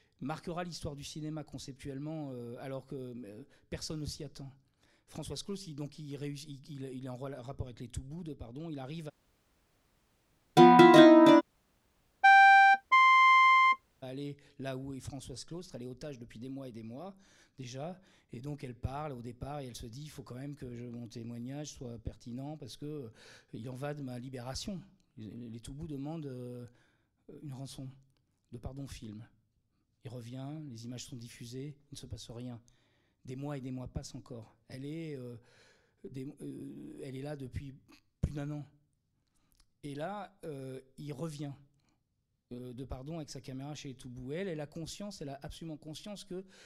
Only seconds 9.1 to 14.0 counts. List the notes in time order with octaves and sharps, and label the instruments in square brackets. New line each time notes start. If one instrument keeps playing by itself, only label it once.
[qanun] F3 B3
E4 F4 E5
D#4 E4 D#5
D4 D5
[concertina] G5
C6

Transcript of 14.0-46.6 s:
à aller là où est Françoise Claustre, elle est otage depuis des mois et des mois déjà, et donc elle parle au départ et elle se dit il faut quand même que mon témoignage soit pertinent parce que euh, il en va de ma libération. Les, Toubous demandent euh, une rançon de pardon film. Il revient, les images sont diffusées, il ne se passe rien. Des mois et des mois passent encore. Elle est, euh, elle est là depuis plus d'un an. Et là, euh, il revient euh, de pardon avec sa caméra chez les Toubous. Elle, elle a conscience, elle a absolument conscience que